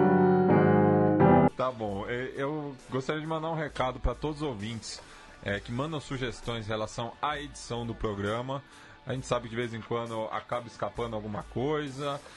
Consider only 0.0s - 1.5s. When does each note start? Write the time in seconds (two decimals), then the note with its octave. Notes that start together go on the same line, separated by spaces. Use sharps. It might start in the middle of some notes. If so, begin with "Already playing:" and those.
Already playing: G2 D3 F#3 G3 F#4
0.49 G#2 D#3 G#3
1.20 E2 C3 E3 G3 G4